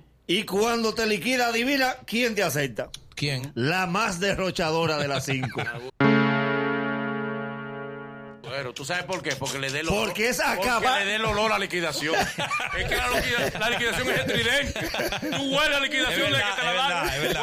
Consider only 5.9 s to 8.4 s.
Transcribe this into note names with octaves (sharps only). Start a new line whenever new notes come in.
C#3 A3